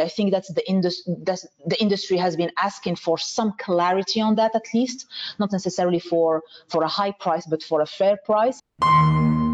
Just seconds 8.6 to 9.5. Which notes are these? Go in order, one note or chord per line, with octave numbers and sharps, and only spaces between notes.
D#2 C6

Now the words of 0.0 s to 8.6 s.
I think that's the industry. The industry has been asking for some clarity on that, at least, not necessarily for for a high price, but for a fair price.